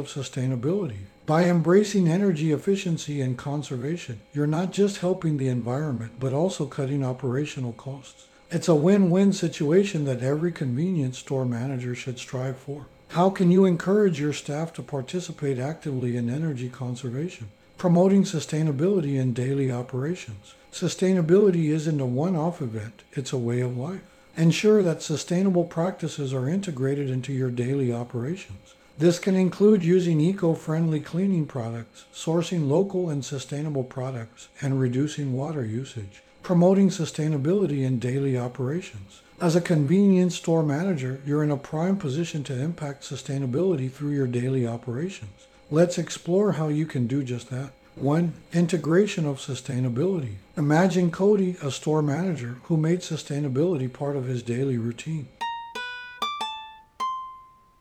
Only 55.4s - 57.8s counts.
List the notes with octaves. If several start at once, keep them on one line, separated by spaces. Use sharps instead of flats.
A#5
B4
D6
A5
C6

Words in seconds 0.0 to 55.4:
of sustainability. By embracing energy efficiency and conservation, you're not just helping the environment, but also cutting operational costs. It's a win win situation that every convenience store manager should strive for. How can you encourage your staff to participate actively in energy conservation? Promoting sustainability in daily operations. Sustainability isn't a one off event, it's a way of life. Ensure that sustainable practices are integrated into your daily operations. This can include using eco-friendly cleaning products, sourcing local and sustainable products, and reducing water usage, promoting sustainability in daily operations. As a convenience store manager, you're in a prime position to impact sustainability through your daily operations. Let's explore how you can do just that. 1. Integration of sustainability. Imagine Cody, a store manager, who made sustainability part of his daily routine.